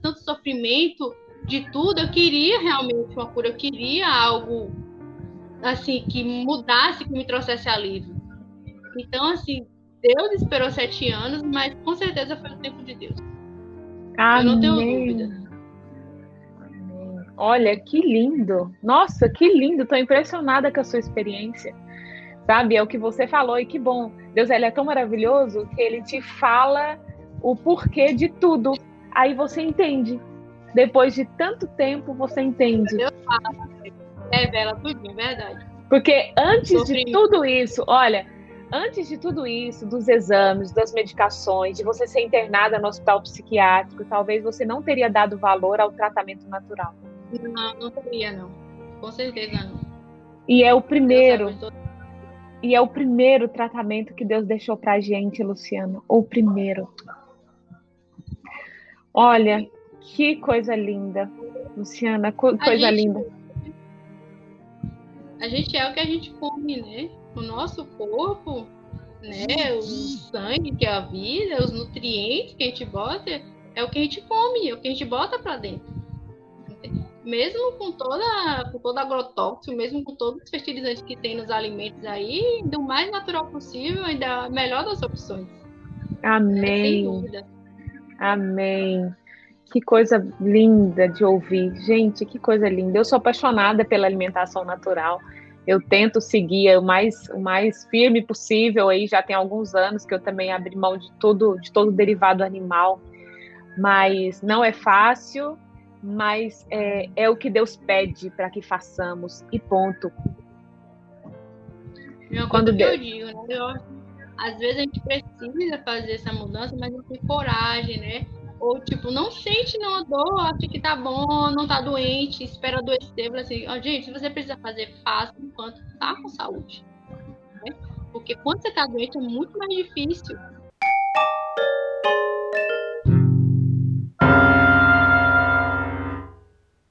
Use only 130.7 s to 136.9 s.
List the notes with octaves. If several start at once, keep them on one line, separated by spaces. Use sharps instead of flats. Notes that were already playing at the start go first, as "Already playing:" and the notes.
G5 C#7
D#5 G#5 A5 D6
A#4 C#5 D5
G#4 D5 G#5 C6
D#5 A6 E7
A#4
G#2 C3 F3
C#2 F#2 C3 F5